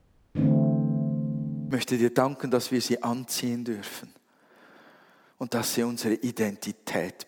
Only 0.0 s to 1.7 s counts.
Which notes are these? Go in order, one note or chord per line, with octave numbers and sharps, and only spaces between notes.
D3 E3 A3 C4